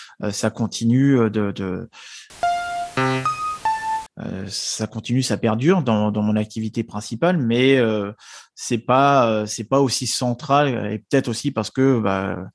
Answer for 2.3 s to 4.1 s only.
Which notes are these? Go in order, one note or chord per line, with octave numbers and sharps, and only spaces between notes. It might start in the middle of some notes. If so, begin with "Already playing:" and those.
F5
C3
D#6
A5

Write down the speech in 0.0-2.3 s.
euh, ça continue de, de